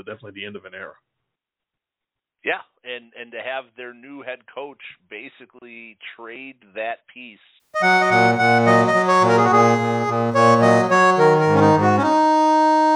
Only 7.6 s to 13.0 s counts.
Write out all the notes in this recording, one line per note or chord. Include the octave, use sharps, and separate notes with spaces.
D#5
F#3 F#5
D#5
A#2 F#5
A#2 F#5
F#3 D#5
D#5
F#3
C#5
A#2
A#4
G#4
F#4
A#2 G#4
A#2
A#2
A#2 C#5
F#3 D#5
F#3 C#5
D#3 A#4
A#4
G#2
C#4
D#4
G#2
F#4
C#4
D#4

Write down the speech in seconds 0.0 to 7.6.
definitely the end of an era. Yeah, and and to have their new head coach basically trade that piece